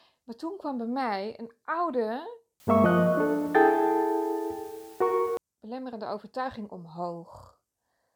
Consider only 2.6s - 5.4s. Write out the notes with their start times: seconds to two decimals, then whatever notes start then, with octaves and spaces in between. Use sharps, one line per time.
2.67 G2 G#3 A#3 E5 C#6
2.84 F3 D#5 F#6
3.17 D4 A4
3.55 E4 G#4 A4 G5 A5 A6
5.00 F#4 A#4 C#6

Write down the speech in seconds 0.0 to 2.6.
Maar toen kwam bij mij een oude,